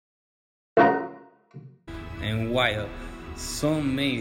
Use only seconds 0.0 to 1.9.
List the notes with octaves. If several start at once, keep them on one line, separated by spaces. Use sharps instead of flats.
C#2 C#3 F#4 A#5